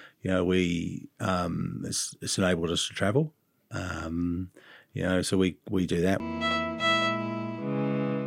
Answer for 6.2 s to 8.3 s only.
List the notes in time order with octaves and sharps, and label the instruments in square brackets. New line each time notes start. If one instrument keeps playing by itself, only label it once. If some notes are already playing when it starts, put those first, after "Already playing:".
Already playing: [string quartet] F2 E3 A#3 E4
[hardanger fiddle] E5
[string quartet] A#2 G#3 E4 [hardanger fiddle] E5
[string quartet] C#3 E3 G#3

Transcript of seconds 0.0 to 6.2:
know we um, it's, it's enabled us to travel. Um, you know, so we we do that.